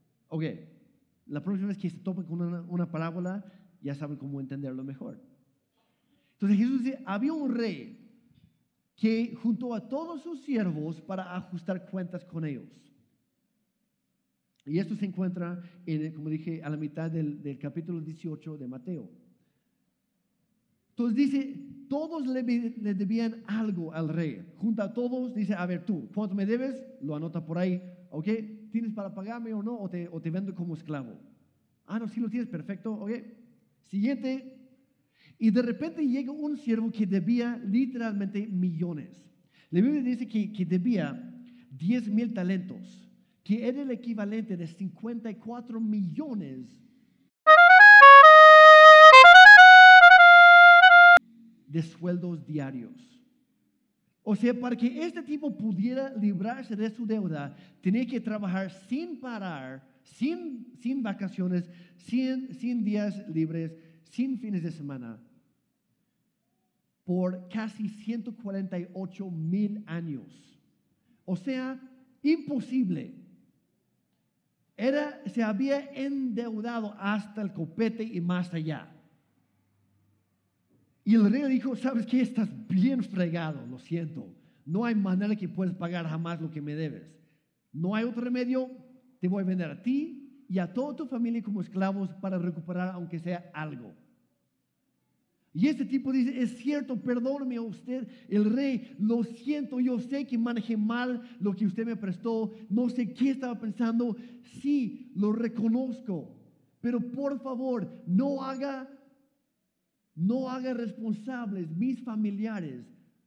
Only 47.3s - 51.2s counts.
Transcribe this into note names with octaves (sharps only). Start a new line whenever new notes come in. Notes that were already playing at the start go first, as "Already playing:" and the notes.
D#5
F5
F#5
G#5
C#5
D#5
C5
F5
F#5
G#5
F#5
F5
F#5
F5
F#5
F5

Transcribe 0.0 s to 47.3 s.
Ok, la próxima vez que se topen con una, parábola, ya saben cómo entenderlo mejor. Entonces Jesús dice, había un rey que juntó a todos sus siervos para ajustar cuentas con ellos. Y esto se encuentra, en, como dije, a la mitad del, capítulo 18 de Mateo. Entonces dice, todos le, debían algo al rey. Junta a todos, dice, a ver tú, ¿cuánto me debes? Lo anota por ahí, ¿ok? ¿Tienes para pagarme o no? ¿O te, vendo como esclavo? Ah, no, sí lo tienes, perfecto, ¿ok? Siguiente. Y de repente llega un siervo que debía literalmente millones. La Biblia dice que, que debía 10 mil talentos, que era el equivalente de 54 millones